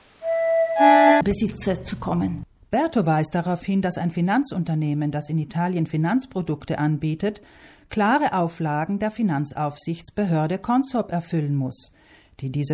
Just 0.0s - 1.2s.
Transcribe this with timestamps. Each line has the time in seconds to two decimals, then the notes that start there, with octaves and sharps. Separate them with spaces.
0.23 E5
0.78 D4 E5 G#5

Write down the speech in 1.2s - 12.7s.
Besitz zu kommen. Berto weist darauf hin, dass ein Finanzunternehmen, das in Italien Finanzprodukte anbietet, klare Auflagen der Finanzaufsichtsbehörde Consob erfüllen muss, die diese